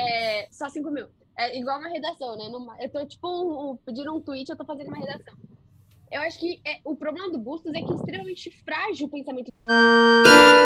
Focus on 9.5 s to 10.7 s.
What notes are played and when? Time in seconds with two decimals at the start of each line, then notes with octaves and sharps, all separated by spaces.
9.69 A#3 G6
10.25 D4 B4 F6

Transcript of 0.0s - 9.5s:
É, só cinco mil. É igual uma redação, né? eu tô, tipo, pedindo um tweet, eu tô fazendo uma redação. Eu acho que é, o problema do Bustos é que é extremamente frágil o pensamento